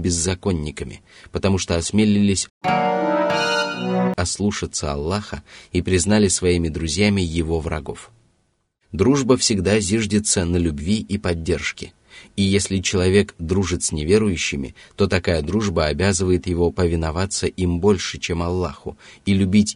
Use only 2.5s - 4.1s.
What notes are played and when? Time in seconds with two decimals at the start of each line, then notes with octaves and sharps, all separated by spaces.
2.64 F#3 G3 A#3 D4 A#4
2.96 D#4 E4
3.30 A#3 D#6 F6 F#6
3.72 B2 F#3 B3